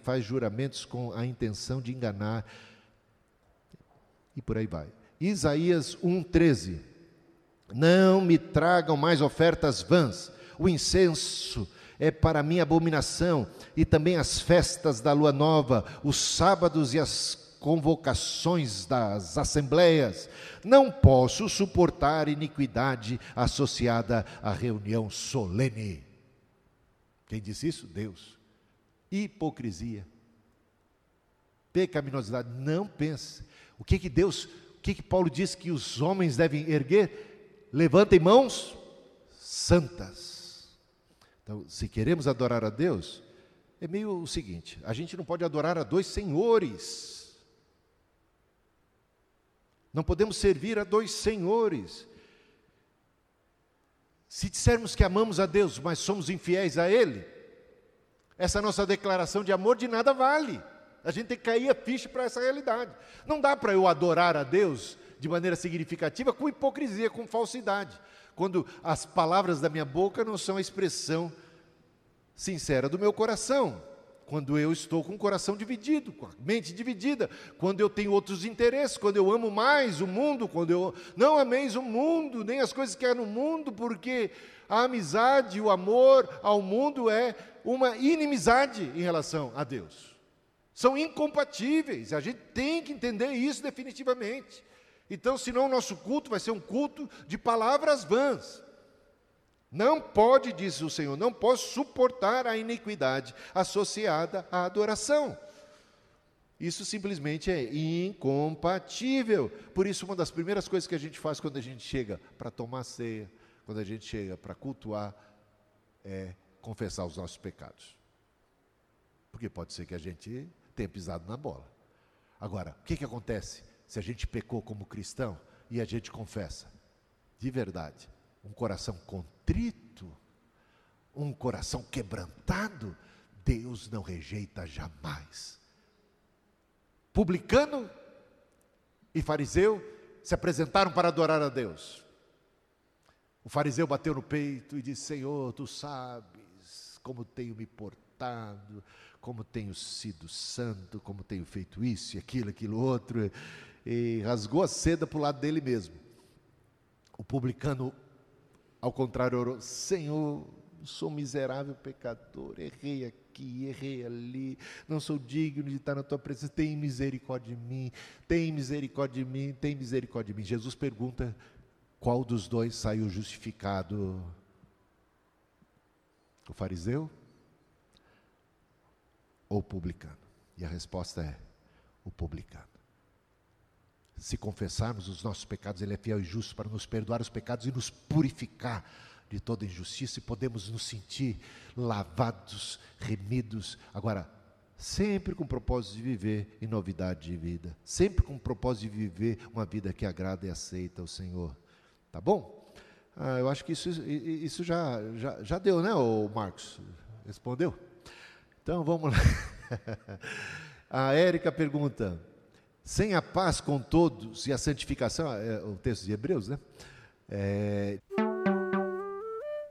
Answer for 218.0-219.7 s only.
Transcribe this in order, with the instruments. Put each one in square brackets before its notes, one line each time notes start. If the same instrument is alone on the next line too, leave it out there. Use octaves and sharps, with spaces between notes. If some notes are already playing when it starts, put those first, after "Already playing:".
[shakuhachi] G4
[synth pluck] A3 [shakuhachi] F#4
[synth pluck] G3
G3
[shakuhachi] G4
A4
D5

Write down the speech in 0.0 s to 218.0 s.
faz juramentos com a intenção de enganar. E por aí vai. Isaías 1,13. Não me tragam mais ofertas vãs, o incenso é para mim abominação, e também as festas da lua nova, os sábados e as convocações das assembleias. Não posso suportar iniquidade associada à reunião solene. Quem disse isso? Deus. Hipocrisia. Pecaminosidade. Não pense. O que que Deus, o que que Paulo diz que os homens devem erguer? Levantem mãos santas. Então, se queremos adorar a Deus, é meio o seguinte: a gente não pode adorar a dois senhores. Não podemos servir a dois senhores. Se dissermos que amamos a Deus, mas somos infiéis a Ele, essa nossa declaração de amor de nada vale. A gente tem que cair a ficha para essa realidade. Não dá para eu adorar a Deus de maneira significativa com hipocrisia, com falsidade. Quando as palavras da minha boca não são a expressão sincera do meu coração quando eu estou com o coração dividido, com a mente dividida, quando eu tenho outros interesses, quando eu amo mais o mundo, quando eu não ameis o mundo, nem as coisas que há no mundo, porque a amizade, o amor ao mundo é uma inimizade em relação a Deus. São incompatíveis, a gente tem que entender isso definitivamente. Então, senão o nosso culto vai ser um culto de palavras vãs. Não pode, diz o Senhor, não posso suportar a iniquidade associada à adoração. Isso simplesmente é incompatível. Por isso, uma das primeiras coisas que a gente faz quando a gente chega para tomar ceia, quando a gente chega para cultuar, é confessar os nossos pecados. Porque pode ser que a gente tenha pisado na bola. Agora, o que, que acontece se a gente pecou como cristão e a gente confessa? De verdade um coração contrito, um coração quebrantado, Deus não rejeita jamais. Publicano e fariseu se apresentaram para adorar a Deus. O fariseu bateu no peito e disse: Senhor, tu sabes como tenho me portado, como tenho sido santo, como tenho feito isso e aquilo, aquilo outro, e rasgou a seda para o lado dele mesmo. O publicano ao contrário, orou: Senhor, sou miserável pecador, errei aqui, errei ali, não sou digno de estar na tua presença, tem misericórdia de mim, tem misericórdia de mim, tem misericórdia de mim. Jesus pergunta: qual dos dois saiu justificado? O fariseu ou o publicano? E a resposta é: o publicano se confessarmos os nossos pecados, Ele é fiel e justo para nos perdoar os pecados e nos purificar de toda injustiça e podemos nos sentir lavados, remidos. Agora, sempre com o propósito de viver em novidade de vida, sempre com o propósito de viver uma vida que agrada e aceita ao Senhor. Tá bom? Ah, eu acho que isso, isso já, já, já deu, né, o Marcos? Respondeu? Então vamos lá. A Érica pergunta: sem a paz com todos e a santificação, é o texto de Hebreus, né? É,